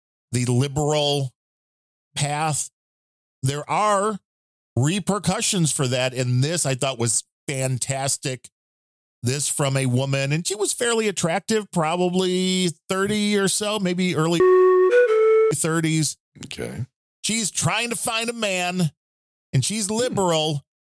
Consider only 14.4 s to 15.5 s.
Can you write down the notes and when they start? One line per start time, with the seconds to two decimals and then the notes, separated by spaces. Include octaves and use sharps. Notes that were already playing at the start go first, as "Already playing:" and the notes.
Already playing: F#4
14.91 B4
15.07 A4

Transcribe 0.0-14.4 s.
the liberal path, there are repercussions for that. And this I thought was fantastic. This from a woman, and she was fairly attractive, probably 30 or so, maybe early